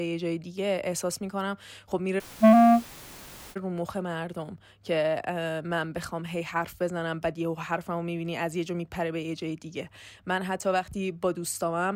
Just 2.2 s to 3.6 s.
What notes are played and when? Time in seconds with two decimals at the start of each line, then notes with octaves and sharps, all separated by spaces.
2.43 A3
2.54 A#3